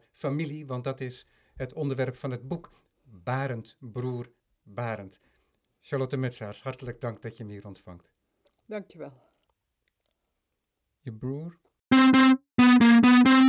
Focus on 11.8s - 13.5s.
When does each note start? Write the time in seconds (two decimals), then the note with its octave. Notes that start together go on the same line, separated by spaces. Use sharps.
11.92 C4
12.14 C4
12.59 B3
12.81 A#3
13.04 B3
13.26 C4